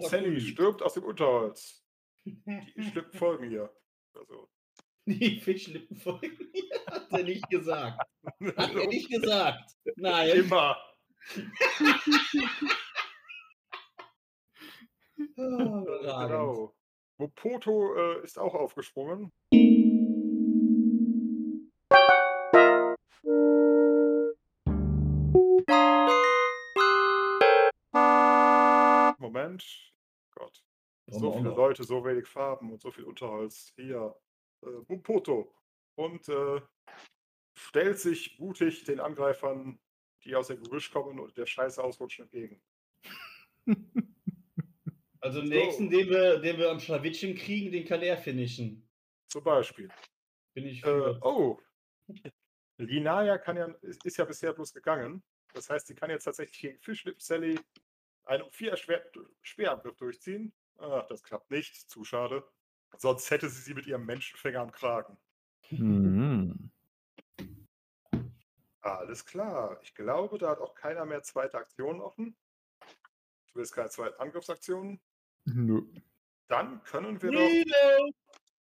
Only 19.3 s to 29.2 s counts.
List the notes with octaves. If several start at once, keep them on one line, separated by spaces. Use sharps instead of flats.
A3 A#3 C4 D#4
C#5 G5
F#5
F4 A#4 D#5 E5 A#5
D4 A#4
D2 D3 G3
F#4
D4 C#5 F5 A#5 C6 D#6
B4 C6 D#6 C7
A#6
G4 C6 D#6 E6 F#6
A4 A#4 C5 C#5 G5
B3 D4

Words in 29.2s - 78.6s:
Moment. Gott. So viele. Leute, so wenig Farben und so viel Unterholz. Hier. Äh, Mopoto. Und äh, stellt sich mutig den Angreifern, die aus dem Gebüsch kommen und der Scheiße ausrutschen, entgegen. Also den nächsten, den wir, den wir am Schlawittchen kriegen, den kann er finishen. Zum Beispiel. Bin ich Äh, oh. Linaya kann ja, ist, ist ja bisher bloß gegangen. Das heißt, sie kann jetzt tatsächlich gegen Fischlippen Sally einen vier erschwerten Speerangriff durchziehen. Ach, das klappt nicht. Zu schade. Sonst hätte sie sie mit ihrem Menschenfinger am Kragen. Mhm. Alles klar. Ich glaube, da hat auch keiner mehr zweite Aktionen offen. Zumindest keine zweite Angriffsaktionen. Nö. Dann können wir doch. Reload!